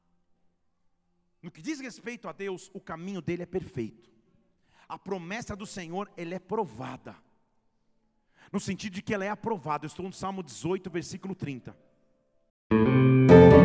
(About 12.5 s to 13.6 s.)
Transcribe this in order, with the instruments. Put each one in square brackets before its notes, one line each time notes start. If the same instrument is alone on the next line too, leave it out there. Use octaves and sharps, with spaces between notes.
[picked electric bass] A2
C3
[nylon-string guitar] F2 A4
[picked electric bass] E2 C#4 [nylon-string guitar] G3